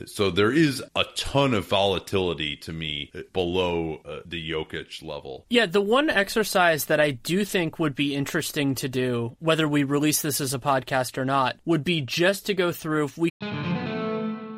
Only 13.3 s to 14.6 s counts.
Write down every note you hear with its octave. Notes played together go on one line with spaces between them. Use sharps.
G#3
D3
F3
B3
A3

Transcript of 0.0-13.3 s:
So there is a ton of volatility to me below uh, the Jokic level. Yeah, the one exercise that I do think would be interesting to do, whether we release this as a podcast or not, would be just to go through if we